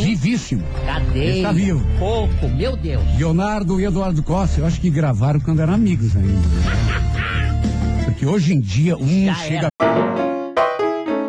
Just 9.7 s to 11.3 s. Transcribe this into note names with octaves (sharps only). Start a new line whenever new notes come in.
A1 A#2 E3 A#3 E5 D6
G#1 F#3 A#3
C#4 F4
B4 D#5 E5 G5 C6 C#6
E4 G#4
A3 C#4 D#4